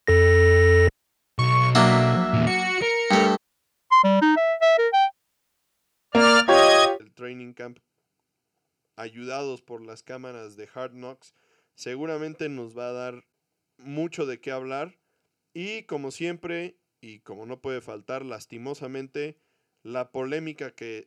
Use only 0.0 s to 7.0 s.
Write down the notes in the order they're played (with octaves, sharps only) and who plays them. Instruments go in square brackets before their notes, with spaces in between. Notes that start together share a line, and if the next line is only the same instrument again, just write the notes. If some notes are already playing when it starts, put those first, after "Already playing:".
[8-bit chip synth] F2 A4 A#6
[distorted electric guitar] B1 [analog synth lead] C#6
[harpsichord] F#3 A#3 D4 [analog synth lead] E5
[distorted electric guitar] E2 A#2
[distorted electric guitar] F#4 [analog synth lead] C#7
[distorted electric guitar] A#4
[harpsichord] G2 A3
[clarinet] C6
G3
D#4
E5
E5
A#4
G5
[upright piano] A#3 [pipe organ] D5 F6
[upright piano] F4 G4 C#5 [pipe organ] D#5 G#6